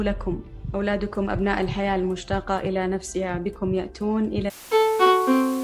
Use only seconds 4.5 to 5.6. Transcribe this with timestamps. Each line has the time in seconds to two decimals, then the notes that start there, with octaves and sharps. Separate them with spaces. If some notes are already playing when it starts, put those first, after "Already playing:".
4.72 A4
4.99 F#4
5.27 C4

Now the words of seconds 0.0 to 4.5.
لكم. أولادكم أبناء الحياة المشتاقة إلى نفسها بكم يأتون إلى